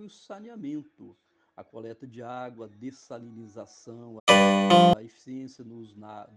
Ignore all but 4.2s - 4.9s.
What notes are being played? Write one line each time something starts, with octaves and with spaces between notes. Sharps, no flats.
G2 B4 D5
F3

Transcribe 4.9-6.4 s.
a eficiência no uso na,